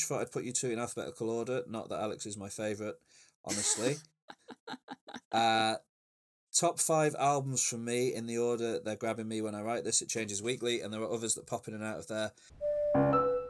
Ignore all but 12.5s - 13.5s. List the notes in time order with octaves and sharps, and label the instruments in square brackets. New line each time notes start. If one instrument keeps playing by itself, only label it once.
[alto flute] D5
[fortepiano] C#2
[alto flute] B4 [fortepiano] E6